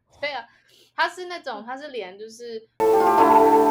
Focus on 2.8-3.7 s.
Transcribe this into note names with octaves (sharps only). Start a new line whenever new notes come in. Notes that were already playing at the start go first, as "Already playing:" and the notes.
Already playing: A2 F3 A3 A4
G4
F4
G4
D3 F3 A3 E4